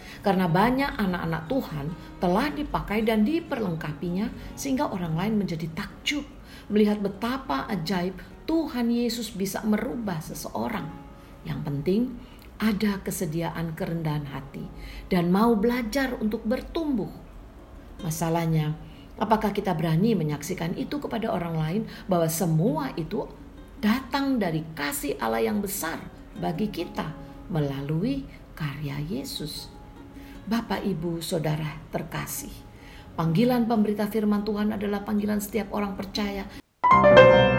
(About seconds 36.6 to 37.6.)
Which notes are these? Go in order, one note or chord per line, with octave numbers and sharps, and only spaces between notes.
B5
C2 C6
D5
B2 F#3
C5
C2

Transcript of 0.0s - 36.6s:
Karena banyak anak-anak Tuhan telah dipakai dan diperlengkapinya sehingga orang lain menjadi takjub melihat betapa ajaib Tuhan Yesus bisa merubah seseorang. Yang penting ada kesediaan kerendahan hati dan mau belajar untuk bertumbuh. Masalahnya, apakah kita berani menyaksikan itu kepada orang lain bahwa semua itu datang dari kasih Allah yang besar bagi kita melalui karya Yesus. Bapak, Ibu, Saudara terkasih, panggilan pemberita firman Tuhan adalah panggilan setiap orang percaya